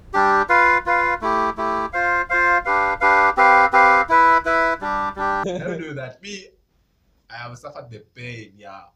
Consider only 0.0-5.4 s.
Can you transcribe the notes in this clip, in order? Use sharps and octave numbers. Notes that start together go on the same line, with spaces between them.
G3 D4 G4
F4 B4 F5
F4 B4 F5
A3 E4 G4
A3 E4 G4
F4 C5 F5
F4 C5 F5
D4 G4 B4 F5
D4 G4 B4 F5
C4 G4 B4 F5
C4 G4 B4 F5
E4 B4 E5
E4 B4 E5
G3 D4 G4
G3 D4 G4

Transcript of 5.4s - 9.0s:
They will do that. Me, I have suffered the pain ya.